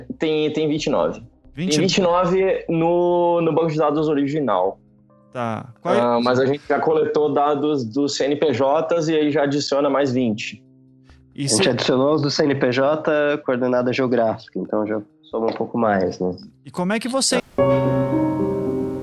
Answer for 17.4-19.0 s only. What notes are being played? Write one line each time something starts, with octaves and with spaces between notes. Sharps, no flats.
C3 C#5
C4
D#4
G3
C4